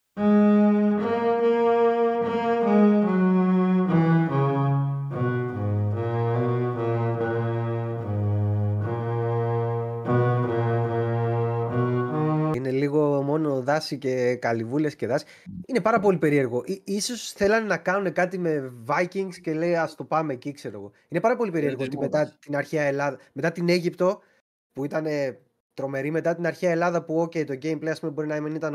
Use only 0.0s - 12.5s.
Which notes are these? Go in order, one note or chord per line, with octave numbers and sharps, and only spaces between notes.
G#3
A#3
A#3
A#3
G#3
F#3
E3
C#3
B2
G#2
A#2
B2
A#2
A#2
G#2
A#2
B2
A#2
A#2
B2
D#3